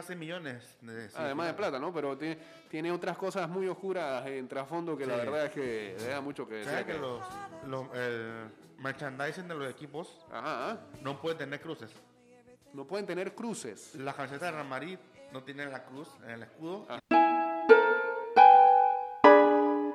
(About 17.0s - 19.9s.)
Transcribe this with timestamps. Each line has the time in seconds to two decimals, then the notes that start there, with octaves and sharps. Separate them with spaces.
17.11 E4 G#5
17.69 A4 A#4 C5
18.36 B4 G5 G#5
19.24 D4 G#4 D5 B5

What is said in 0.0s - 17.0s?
6 millones. De, sí, además de plata, ¿no? Pero tiene, tiene otras cosas muy oscuras en trasfondo que la verdad es que deja mucho que ¿Sabes decir. que los, los- el merchandising de los equipos Ajá, ajá. no puede tener cruces? No pueden tener cruces. La camiseta de Real Madrid no tiene la cruz en el escudo Ajá.